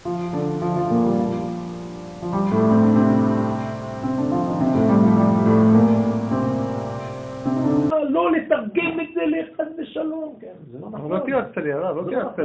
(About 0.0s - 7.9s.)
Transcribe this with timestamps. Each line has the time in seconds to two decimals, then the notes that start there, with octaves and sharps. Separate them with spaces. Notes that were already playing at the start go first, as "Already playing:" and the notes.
0.05 F3 F4
0.33 D3 D4
0.62 F3 F4
0.76 F3 F4
0.90 A#2 A#3
1.05 G3
1.19 F3
2.22 F3
2.33 G3
2.52 A2 A3
2.71 C4
2.83 D4
2.96 C3 C4
4.03 C3 C4
4.18 D3 D4
4.32 F3 F4
4.46 D#3 D#4
4.60 C3 C4
4.75 A2 A3
4.89 G3
5.03 F3
5.17 G3
5.46 A2 A3
5.74 A#2 A#3
6.31 C3 C4
7.45 C3 C4
7.57 D#4
7.64 D3 D4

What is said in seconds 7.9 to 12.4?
לא לתרגם את זה לאחד ושלום. כן, זה לא נכון. לא תיאסת לי, הרב, לא תיאסת לי.